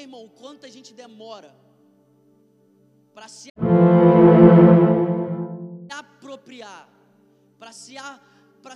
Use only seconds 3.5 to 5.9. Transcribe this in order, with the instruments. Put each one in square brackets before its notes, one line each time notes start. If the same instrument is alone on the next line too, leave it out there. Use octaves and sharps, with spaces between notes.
[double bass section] E3 F3 A3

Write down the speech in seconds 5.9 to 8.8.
apropriar, para se, para